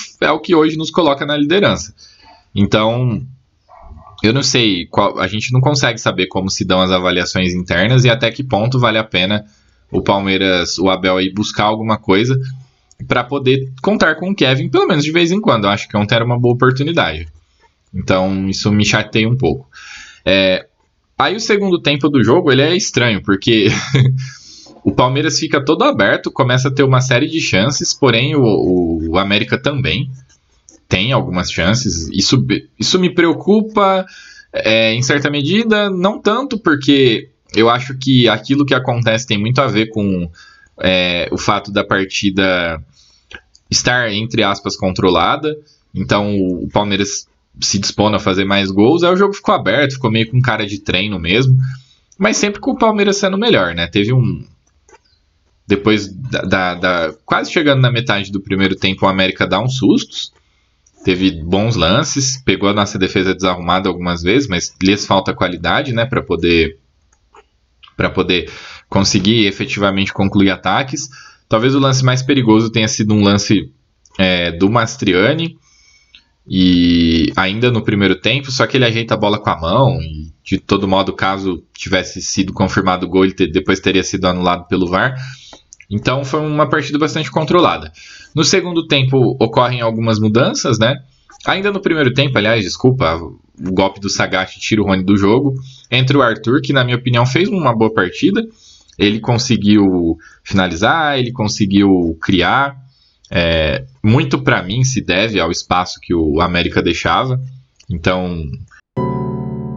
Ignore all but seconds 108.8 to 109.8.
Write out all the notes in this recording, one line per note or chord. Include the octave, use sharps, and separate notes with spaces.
D2 C3 F#3 B5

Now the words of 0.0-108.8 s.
é o que hoje nos coloca na liderança. Então, eu não sei, qual, a gente não consegue saber como se dão as avaliações internas e até que ponto vale a pena o Palmeiras, o Abel aí buscar alguma coisa para poder contar com o Kevin, pelo menos de vez em quando. Eu acho que ontem era uma boa oportunidade. Então isso me chateia um pouco. É, aí o segundo tempo do jogo ele é estranho, porque o Palmeiras fica todo aberto, começa a ter uma série de chances, porém o, o, o América também tem algumas chances. Isso, isso me preocupa é, em certa medida, não tanto porque eu acho que aquilo que acontece tem muito a ver com é, o fato da partida estar, entre aspas, controlada. Então o Palmeiras se dispondo a fazer mais gols. Aí o jogo ficou aberto, ficou meio com cara de treino mesmo. Mas sempre com o Palmeiras sendo melhor, né? Teve um. Depois da, da, da, Quase chegando na metade do primeiro tempo, o América dá uns sustos. Teve bons lances, pegou a nossa defesa desarrumada algumas vezes, mas lhes falta qualidade, né, para poder para poder conseguir efetivamente concluir ataques. Talvez o lance mais perigoso tenha sido um lance é, do Mastriani, e ainda no primeiro tempo, só que ele ajeita a bola com a mão, e de todo modo, caso tivesse sido confirmado o gol, ele depois teria sido anulado pelo VAR. Então foi uma partida bastante controlada. No segundo tempo ocorrem algumas mudanças, né? Ainda no primeiro tempo, aliás, desculpa, o golpe do Sagat tira o Rony do jogo. Entra o Arthur, que na minha opinião fez uma boa partida. Ele conseguiu finalizar, ele conseguiu criar. É, muito para mim se deve ao espaço que o América deixava. Então,